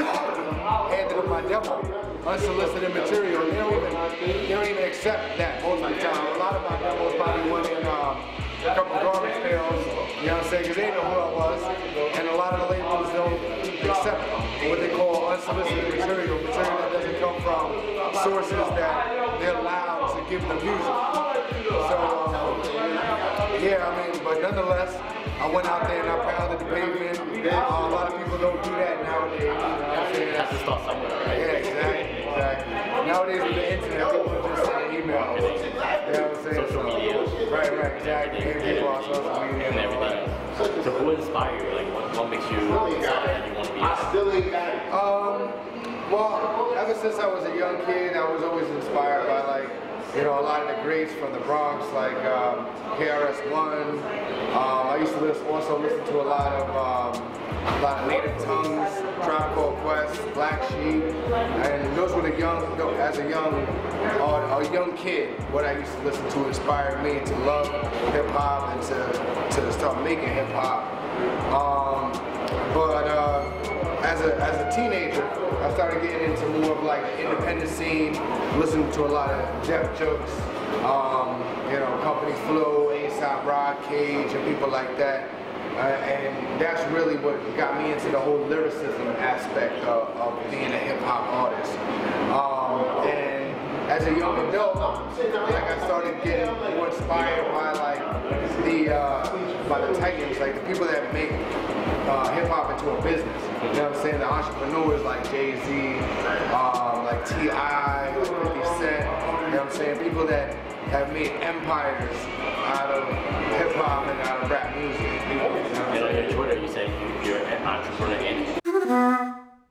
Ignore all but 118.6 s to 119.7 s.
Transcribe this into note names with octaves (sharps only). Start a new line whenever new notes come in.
F4
G4
F#4
B3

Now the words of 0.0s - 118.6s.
handed them my demo, unsolicited material. They don't even they don't even accept that most of the time. A lot of my demos probably went in um, a couple garbage pails, you know what I'm saying? Because they didn't know who I was, and a lot of the labels don't accept what they call unsolicited material, material that doesn't come from sources that they're allowed to give the music. So, um, yeah, I mean, but nonetheless, I went out there and I pounded the pavement. Uh, a lot of people don't do that nowadays. You know what I'm saying? Has to start somewhere, right? Yeah, exactly, exactly. Nowadays with the internet, people just send emails. You know what I'm saying? Social media. Right, right, exactly. And people on social media And everything. So who inspired you? Like, what, what makes you decide that you want to be a Um, well, ever since I was a young kid, I was always inspired by like, you know, a lot of the greats from the Bronx, like um, KRS-One. Um, I used to listen, also listen to a lot of um, a lot of Native Tongues, Tribe Called Quest, Black Sheep, and those were the young, as a young, uh, a young kid, what I used to listen to inspired me to love hip hop and to to start making hip hop. Um, but uh, as a as a teenager, I started getting into more of like independent scene, listening to a lot of Def Jux, um, you know, Company Flow, Aesop Rock, Cage, and people like that. Uh, and that's really what got me into the whole lyricism aspect of, of being a hip hop artist. Um, and as a young adult, like I started getting more inspired by like the uh, by the titans, like the people that make uh, hip hop into a business. You know what I'm saying? The entrepreneurs like Jay Z, um, like T.I., 50 Cent. You know what I'm saying? People that have made empires out of hip hop and out of rap music. You know I'm And on your Twitter, you say you, you're an entrepreneur and an